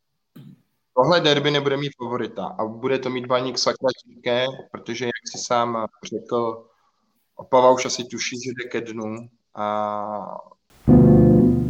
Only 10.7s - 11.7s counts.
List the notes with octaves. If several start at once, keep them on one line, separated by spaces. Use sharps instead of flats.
D2 B2 F3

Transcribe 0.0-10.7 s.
Tohle derby nebude mít favorita a bude to mít baník sakra těžké, protože, jak si sám řekl, Opava už asi tuší, že jde ke dnu a